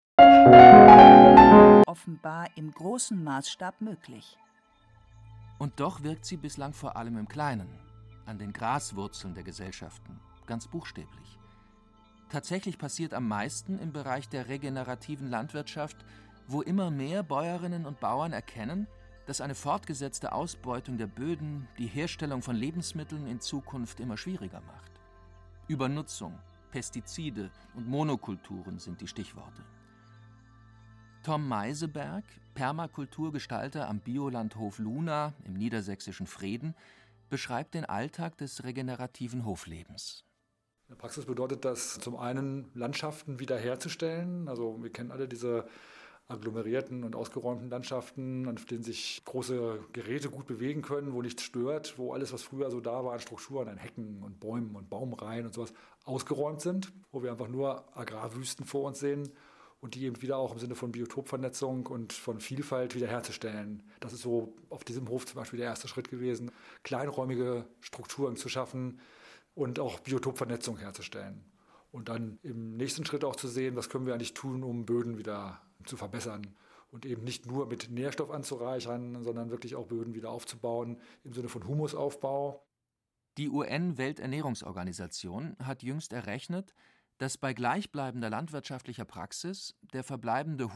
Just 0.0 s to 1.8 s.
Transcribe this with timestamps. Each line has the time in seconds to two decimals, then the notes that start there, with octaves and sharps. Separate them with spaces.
0.19 C#4 F5
0.46 B2
0.53 F5
0.59 F#5
0.72 G#3
0.88 G#5
0.98 C#4 G5
1.24 C#4
1.37 A5
1.51 G#3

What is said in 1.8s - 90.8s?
offenbar im großen Maßstab möglich. Und doch wirkt sie bislang vor allem im Kleinen, an den Graswurzeln der Gesellschaften, ganz buchstäblich. Tatsächlich passiert am meisten im Bereich der regenerativen Landwirtschaft, wo immer mehr Bäuerinnen und Bauern erkennen, dass eine fortgesetzte Ausbeutung der Böden die Herstellung von Lebensmitteln in Zukunft immer schwieriger macht. Übernutzung, Pestizide und Monokulturen sind die Stichworte. Tom Meiseberg, Permakulturgestalter am Biolandhof Luna im niedersächsischen Frieden, beschreibt den Alltag des regenerativen Hoflebens. In der Praxis bedeutet das zum einen Landschaften wiederherzustellen. Also wir kennen alle diese agglomerierten und ausgeräumten Landschaften, auf denen sich große Geräte gut bewegen können, wo nichts stört, wo alles, was früher so da war an Strukturen, an Hecken und Bäumen und Baumreihen und sowas, ausgeräumt sind, wo wir einfach nur Agrarwüsten vor uns sehen und die eben wieder auch im Sinne von Biotopvernetzung und von Vielfalt wiederherzustellen. Das ist so auf diesem Hof zum Beispiel der erste Schritt gewesen, kleinräumige Strukturen zu schaffen, und auch Biotopvernetzung herzustellen. Und dann im nächsten Schritt auch zu sehen, was können wir eigentlich tun, um Böden wieder zu verbessern. Und eben nicht nur mit Nährstoff anzureichern, sondern wirklich auch Böden wieder aufzubauen im Sinne von Humusaufbau. Die UN-Welternährungsorganisation hat jüngst errechnet, dass bei gleichbleibender landwirtschaftlicher Praxis der verbleibende